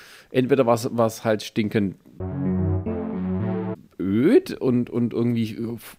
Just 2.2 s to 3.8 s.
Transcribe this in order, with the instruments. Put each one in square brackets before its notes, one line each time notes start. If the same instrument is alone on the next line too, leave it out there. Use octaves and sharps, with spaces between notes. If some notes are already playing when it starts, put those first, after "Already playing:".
Already playing: [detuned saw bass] F#2
[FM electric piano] C#3
F#3
D#3
[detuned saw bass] F2 [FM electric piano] A3
[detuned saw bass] F#2 [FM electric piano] F#3
[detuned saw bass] A2 [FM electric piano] F#3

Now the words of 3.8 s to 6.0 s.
öd und, und irgendwie